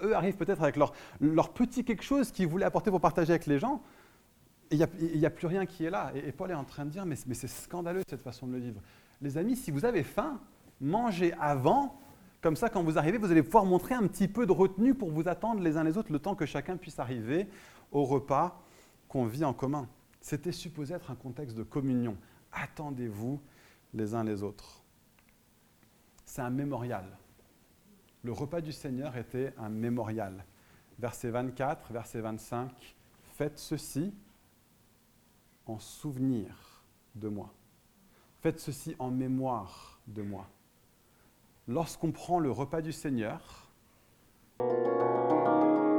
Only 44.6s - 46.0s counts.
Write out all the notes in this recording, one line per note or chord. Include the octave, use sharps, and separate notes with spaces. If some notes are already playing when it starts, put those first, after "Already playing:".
Already playing: B2 A#3
F4
C#4
B2
A#3
D#3
A#3
G#4
D#4